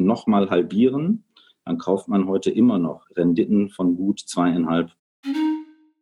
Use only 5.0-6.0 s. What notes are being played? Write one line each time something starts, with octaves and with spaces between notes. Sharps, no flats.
C#4
D#4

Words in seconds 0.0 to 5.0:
nochmal halbieren, dann kauft man heute immer noch Renditen von gut zweieinhalb